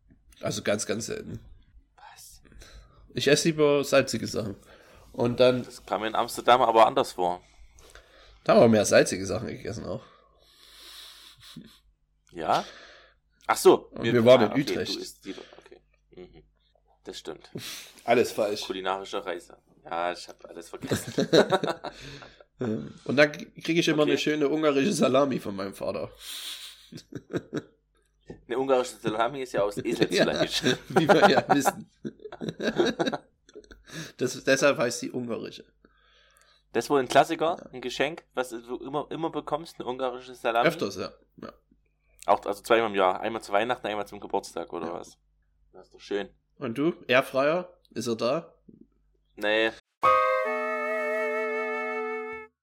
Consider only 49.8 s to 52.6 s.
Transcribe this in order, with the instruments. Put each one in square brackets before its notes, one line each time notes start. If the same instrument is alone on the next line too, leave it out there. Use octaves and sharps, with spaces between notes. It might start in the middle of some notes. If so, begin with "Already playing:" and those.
[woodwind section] C5 [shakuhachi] D#5 [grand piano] C#6 D#6
[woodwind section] B3 A4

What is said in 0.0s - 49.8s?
Also ganz, ganz selten. Was? Ich esse lieber salzige Sachen. Und dann, Das kam in Amsterdam aber anders vor. da haben wir mehr salzige Sachen gegessen auch. Ja? Ach so. Und wir waren in okay, Utrecht. Lieber, okay. Mhm. Das stimmt. Alles falsch. Kulinarische Reise. Ja, ich habe alles vergessen. Und dann kriege ich immer Okay. eine schöne ungarische Salami von meinem Vater. Eine ungarische Salami ist ja aus Eselsfleisch. Ja, wie wir ja wissen. Das, deshalb heißt sie ungarische. Das ist wohl ein Klassiker, ein Geschenk, was du immer, immer bekommst, eine ungarische Salami. Öfters, ja. ja. Auch, also zweimal im Jahr. Einmal zu Weihnachten, einmal zum Geburtstag oder Ja. was. Das ist doch schön. Und du? Airfryer? Ist er da? Nee,